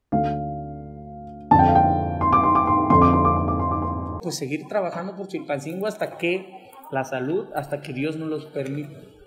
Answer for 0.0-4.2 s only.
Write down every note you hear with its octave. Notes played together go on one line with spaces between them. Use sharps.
D2 D3 F5
F2 D3 A5
G5
F5
G5
C6
D6
C6
D6
C6
F2 D3 C6
D6
C6
D6
C6
D6
C6
D6
C6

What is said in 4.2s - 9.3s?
Pues seguir trabajando por Chilpancingo hasta que la salud, hasta que Dios nos los permita.